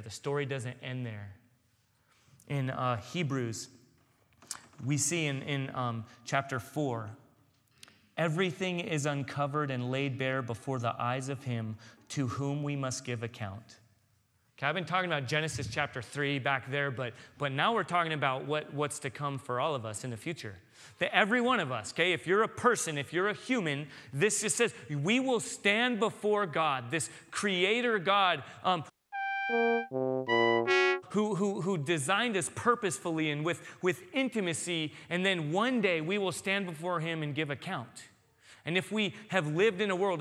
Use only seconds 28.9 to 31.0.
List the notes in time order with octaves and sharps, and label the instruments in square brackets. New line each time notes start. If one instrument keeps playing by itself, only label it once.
[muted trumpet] G5
[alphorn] A#3
C3
[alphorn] A#2 [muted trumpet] B5
[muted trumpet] C#4 [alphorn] F#4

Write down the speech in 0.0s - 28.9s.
The story doesn't end there. In uh, Hebrews, we see in, in um, chapter 4 everything is uncovered and laid bare before the eyes of Him to whom we must give account. Okay, I've been talking about Genesis chapter 3 back there, but, but now we're talking about what, what's to come for all of us in the future. That every one of us, okay, if you're a person, if you're a human, this just says we will stand before God, this creator God um,